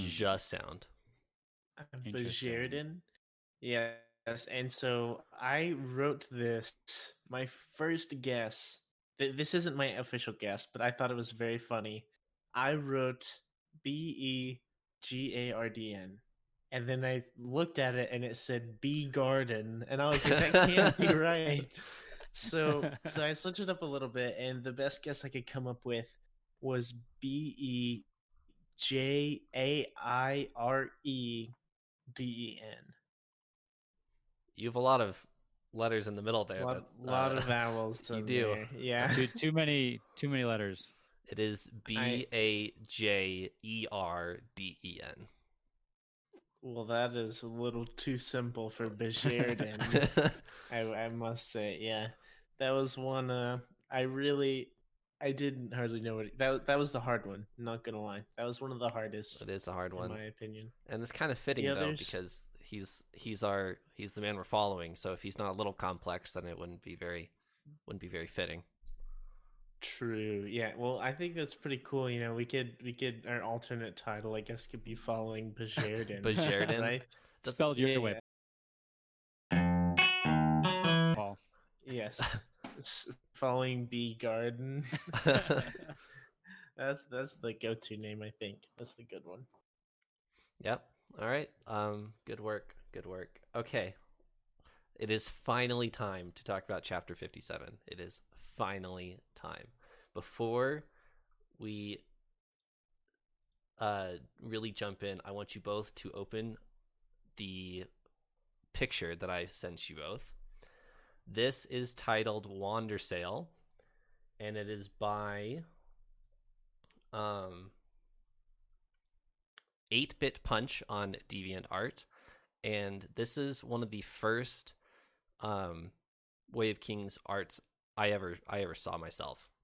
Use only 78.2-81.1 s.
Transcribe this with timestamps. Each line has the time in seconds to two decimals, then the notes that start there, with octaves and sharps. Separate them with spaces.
79.52 F2
79.99 F#4
80.25 D#2
80.65 F#3
80.84 E3